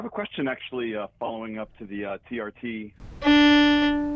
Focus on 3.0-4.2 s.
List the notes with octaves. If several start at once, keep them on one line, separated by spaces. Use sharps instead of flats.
D4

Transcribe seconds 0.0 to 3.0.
a question actually uh, following up to the uh, TRT